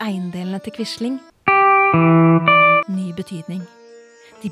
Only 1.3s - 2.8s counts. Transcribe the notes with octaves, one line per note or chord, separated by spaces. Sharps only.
G4
E3
D5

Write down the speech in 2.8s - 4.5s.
ny betydning. De